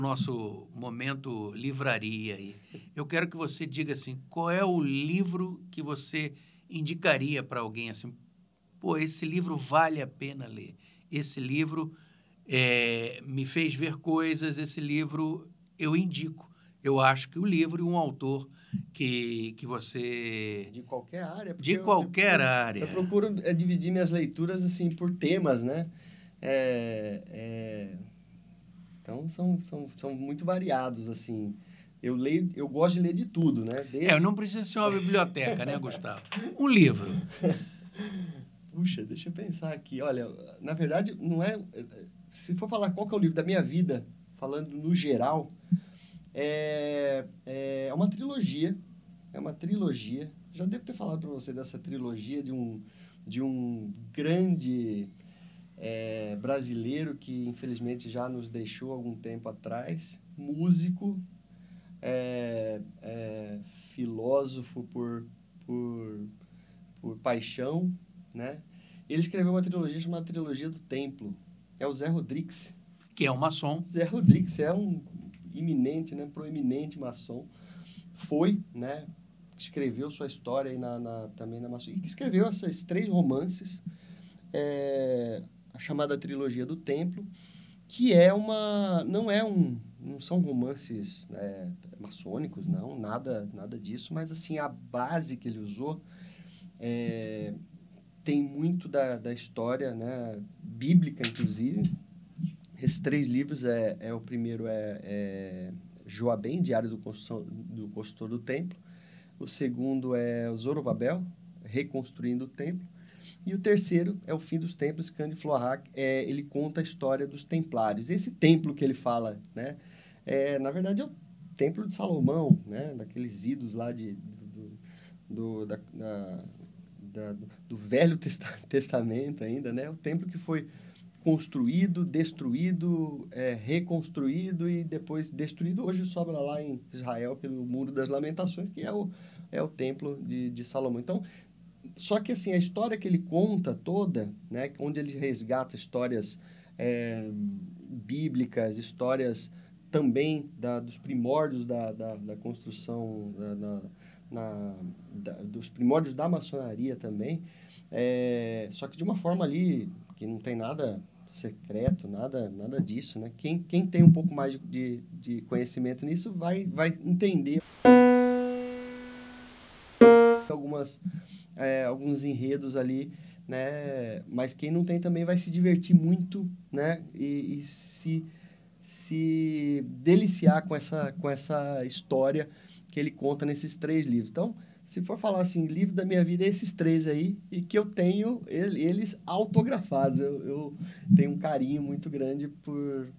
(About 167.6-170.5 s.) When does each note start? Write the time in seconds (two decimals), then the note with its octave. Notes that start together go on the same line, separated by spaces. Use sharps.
167.85 B3
170.01 A#3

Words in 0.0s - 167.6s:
nosso momento livraria aí. Eu quero que você diga assim, qual é o livro que você indicaria para alguém assim, pô, esse livro vale a pena ler. Esse livro é, me fez ver coisas, esse livro eu indico. Eu acho que o livro e um autor que, que você... De qualquer área. De qualquer eu, eu, área. Eu procuro é, dividir minhas leituras, assim, por temas, né? É, é... Então, são, são, são muito variados, assim. Eu leio, eu gosto de ler de tudo, né? Desde... É, não precisa ser uma biblioteca, né, Gustavo? Um livro. Puxa, deixa eu pensar aqui. Olha, na verdade, não é. Se for falar qual que é o livro da minha vida, falando no geral, é, é uma trilogia. É uma trilogia. Já devo ter falado para você dessa trilogia de um, de um grande é, brasileiro que infelizmente já nos deixou algum tempo atrás, músico, é, é, filósofo por, por, por paixão, né? Ele escreveu uma trilogia chamada Trilogia do Templo. É o Zé Rodrigues. Que é um maçom. Zé Rodrigues é um iminente, né, proeminente maçom. Foi, né, escreveu sua história aí na, na também na maçom. E escreveu esses três romances, é, a chamada Trilogia do Templo, que é uma não é um não são romances é, maçônicos não nada nada disso mas assim a base que ele usou é, tem muito da, da história né bíblica inclusive. Esses três livros é, é o primeiro é, é Joabem Diário do Construção, do Construtor do Templo. O segundo é Zorobabel reconstruindo o templo e o terceiro é o fim dos templos, Cândido Florac, é, ele conta a história dos templários. Esse templo que ele fala, né, é, na verdade é o templo de Salomão, né, daqueles ídolos lá de, do, do, da, da, da, do Velho Testamento ainda, né, o templo que foi construído, destruído, é, reconstruído e depois destruído. Hoje sobra lá em Israel pelo Muro das Lamentações, que é o, é o templo de, de Salomão. Então, só que assim, a história que ele conta toda, né, onde ele resgata histórias é, bíblicas, histórias também da, dos primórdios da, da, da construção, da, na, da, dos primórdios da maçonaria também, é, só que de uma forma ali que não tem nada secreto, nada, nada disso, né? Quem, quem tem um pouco mais de, de conhecimento nisso vai, vai entender